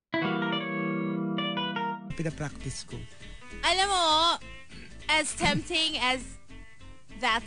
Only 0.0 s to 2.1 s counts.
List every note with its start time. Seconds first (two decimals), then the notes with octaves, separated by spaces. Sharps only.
0.14 E4
0.22 E3 G3 A#3 F#4
0.42 A#4
0.52 D5
0.61 C#5
1.38 D5
1.57 B4
1.76 A#4